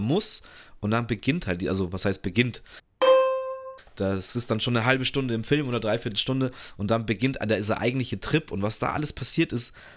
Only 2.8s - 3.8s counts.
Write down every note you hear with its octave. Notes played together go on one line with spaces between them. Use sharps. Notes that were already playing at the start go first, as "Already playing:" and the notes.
C5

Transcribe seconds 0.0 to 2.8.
muss. Und dann beginnt halt, die, also was heißt beginnt?